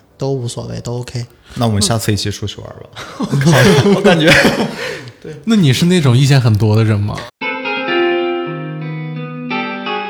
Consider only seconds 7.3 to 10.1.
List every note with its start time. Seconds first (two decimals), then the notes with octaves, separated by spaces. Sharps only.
7.41 C4 A4 B4
7.65 G#4 A#4
7.77 C4
7.88 F4 G4
8.11 C4
8.46 D#3
8.82 B3
9.16 B3
9.51 G3 G4 A4
9.86 F#4 G#4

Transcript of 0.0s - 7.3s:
都无所谓，都 OK。那我们下次一起出去玩吧。我靠，我感觉对那你是那种意见很多的人吗？